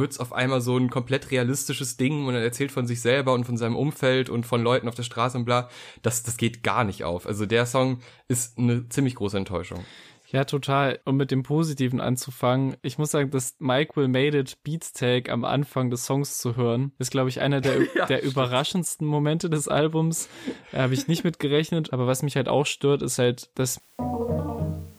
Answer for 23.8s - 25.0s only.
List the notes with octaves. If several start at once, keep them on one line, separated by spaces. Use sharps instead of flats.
F2 D3 B3
A#3
B3
F2 D#3 A#3
D4
A#3
F2 D#3 G#3